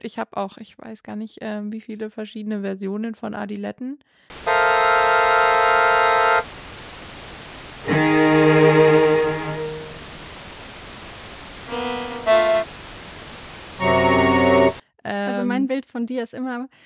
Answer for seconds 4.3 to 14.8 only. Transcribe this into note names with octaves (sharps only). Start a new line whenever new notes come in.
A4 A#4 C5 E5 F5 D#6
D#3 G#4 A#4
A#3 B3
A3 F4 E5
F#2 C3 F#3 A#5 C#6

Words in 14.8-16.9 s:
also mein ähm, Bild von dir ist immer,